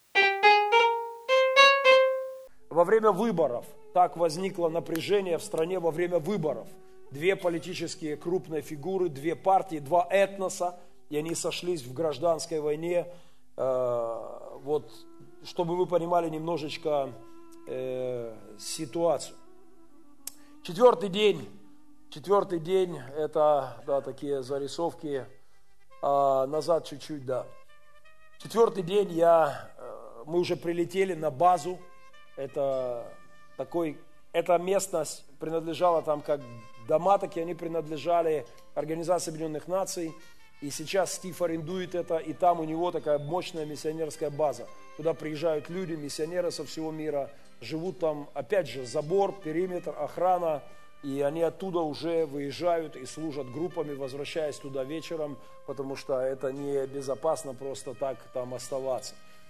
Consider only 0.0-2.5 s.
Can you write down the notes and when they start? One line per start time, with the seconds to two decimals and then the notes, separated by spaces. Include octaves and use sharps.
0.15 G4
0.43 G#4
0.72 A#4
1.29 C5
1.56 C#5
1.84 C5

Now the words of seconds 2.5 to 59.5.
Во время выборов так возникло напряжение в стране во время выборов. Две политические крупные фигуры, две партии, два этноса, и они сошлись в гражданской войне. Э, вот, чтобы вы понимали немножечко ситуацию. Четвертый день Четвертый день– это да, такие зарисовки. А, назад чуть-чуть, да. Четвертый день я, э, мы уже прилетели на базу. Это такой, эта местность принадлежала там как дома, так и они принадлежали Организации Объединенных Наций. И сейчас Стив арендует это, и там у него такая мощная миссионерская база. Туда приезжают люди, миссионеры со всего мира, живут там, опять же, забор, периметр, охрана, и они оттуда уже выезжают и служат группами, возвращаясь туда вечером, потому что это не безопасно просто так там оставаться.